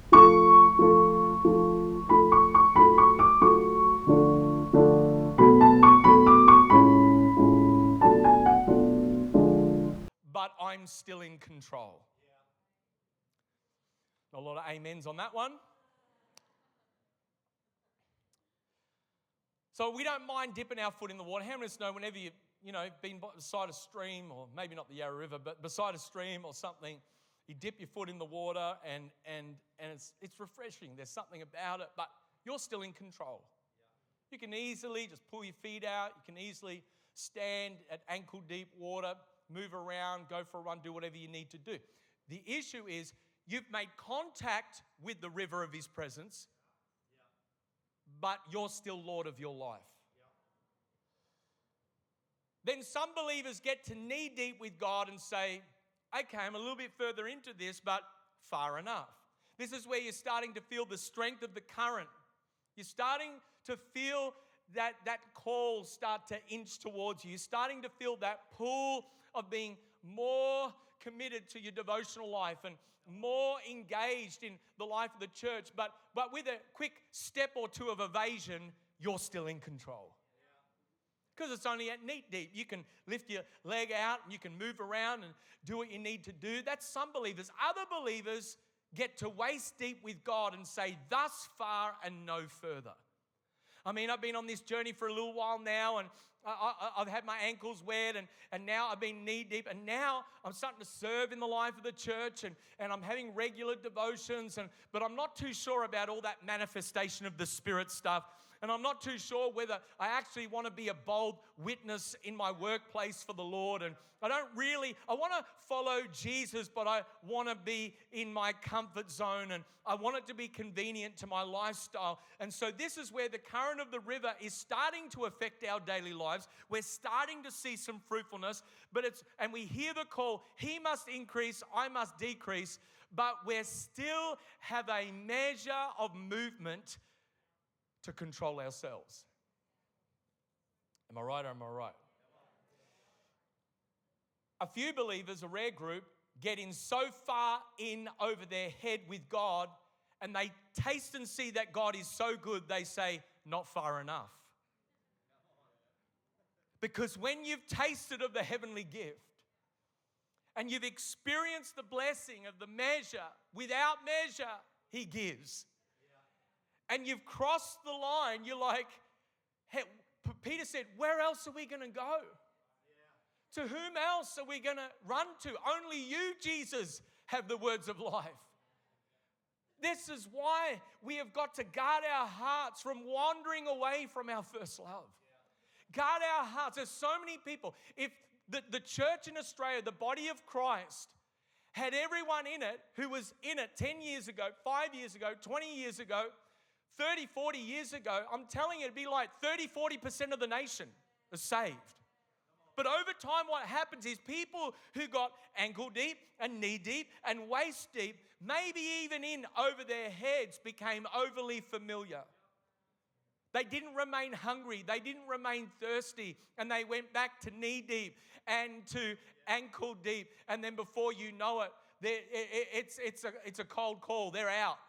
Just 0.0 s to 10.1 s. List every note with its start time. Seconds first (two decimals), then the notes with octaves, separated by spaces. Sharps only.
0.12 F3 A3 F4 C#6
0.79 F3 A3 F4
1.45 F3 A3 F4
2.09 F3 A3 F4 B5
2.32 C#6
2.54 C#6
2.75 F#3 A3 F4 B5
2.98 C#6
3.19 D6
3.41 F#3 A3 F4 C#6
4.07 D3 F3 A3 D4 F4
4.73 D3 F3 A3 D4 F4
5.38 B2 F#3 A3 B5
5.61 A5
5.83 C#6
6.04 B2 F#3 A3 B5
6.26 D6
6.48 C#6
6.70 A2 G#3 C#4 F4 B5
7.37 A2 G#3 C#4 F4
8.01 B2 F#3 A3 D4 F4 A5
8.24 G#5
8.46 F#5
8.67 B2 F#3 A3 D4 F4
9.34 D3 F3 G#3 D4 F4